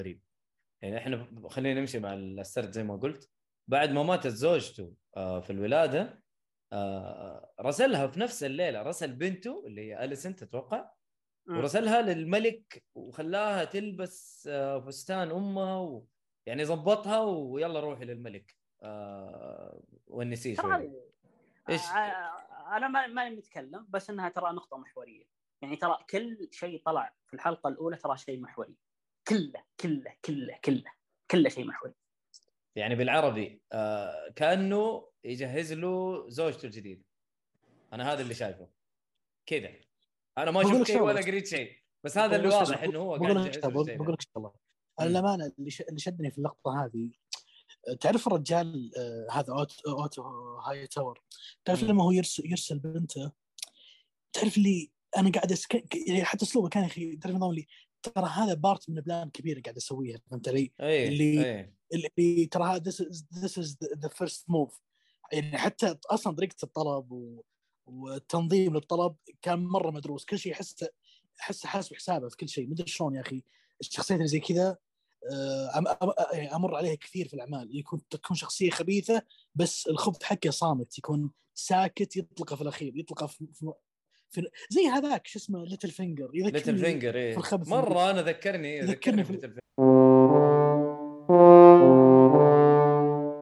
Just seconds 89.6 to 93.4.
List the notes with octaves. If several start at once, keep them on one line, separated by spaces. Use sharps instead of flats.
C3
D3
F3
C3
D3